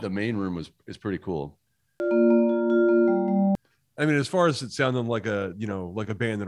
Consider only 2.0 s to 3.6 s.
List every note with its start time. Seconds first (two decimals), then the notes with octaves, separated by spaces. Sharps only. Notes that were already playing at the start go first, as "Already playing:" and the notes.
Already playing: F4 D5
2.11 A#3
2.31 A#3
2.49 F4
2.70 F4
2.89 A#3
3.08 G3
3.28 G3